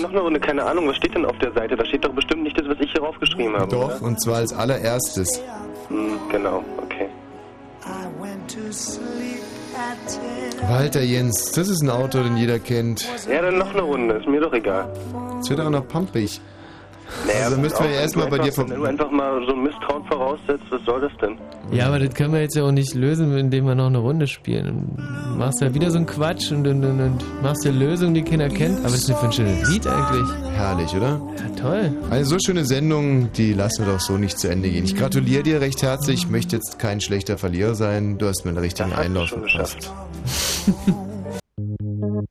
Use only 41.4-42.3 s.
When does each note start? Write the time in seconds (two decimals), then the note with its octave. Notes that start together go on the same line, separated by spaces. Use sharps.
41.58 G#2
41.80 G#2
42.02 G#3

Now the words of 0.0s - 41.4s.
noch eine Runde, keine Ahnung, was steht denn auf der Seite? Da steht doch bestimmt nicht das, was ich hier raufgeschrieben habe. Doch, und zwar als allererstes. Hm, genau, okay. Walter Jens, das ist ein Autor, den jeder kennt. Ja, dann noch eine Runde, ist mir doch egal. Es wird auch noch pumpig. Naja, also müssten wir ja auch, erstmal bei dir Wenn du einfach mal so ein Misstrauen voraussetzt, was soll das denn? Ja, aber das können wir jetzt ja auch nicht lösen, indem wir noch eine Runde spielen. Du machst ja wieder so einen Quatsch und, und, und, und machst eine Lösung, die keiner kennt. Aber was ist denn für ein schönes Lied eigentlich? Herrlich, oder? Ja, toll. Eine so schöne Sendung, die lassen wir doch so nicht zu Ende gehen. Ich gratuliere dir recht herzlich. Ich möchte jetzt kein schlechter Verlierer sein. Du hast mir einen richtigen Einlauf verpasst.